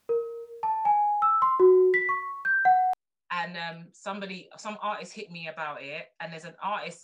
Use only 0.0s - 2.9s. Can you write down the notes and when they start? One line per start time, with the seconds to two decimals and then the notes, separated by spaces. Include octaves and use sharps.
0.09 A#4
0.63 A5
0.85 G#5
1.22 E6
1.42 C6
1.60 F#4
1.94 B6
2.09 C#6
2.45 G6
2.65 F#5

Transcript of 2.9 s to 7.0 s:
And um somebody some artist hit me about it. And there's an artist